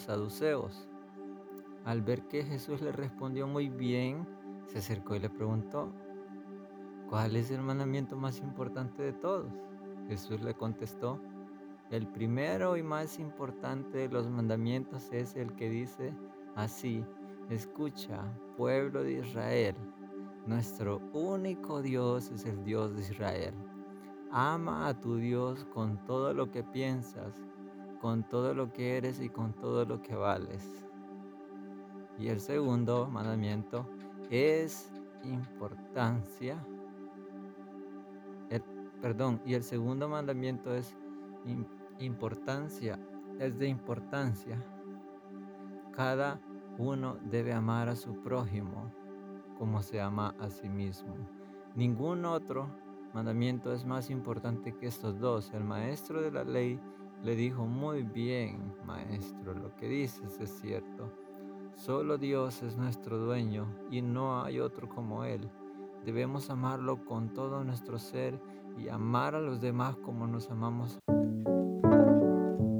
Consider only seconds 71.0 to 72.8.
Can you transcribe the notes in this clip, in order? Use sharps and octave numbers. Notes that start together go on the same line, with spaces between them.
A2 D4
F#3 A3 C#4
A2 E4
D4
C#4
D4
F#3 A3
A2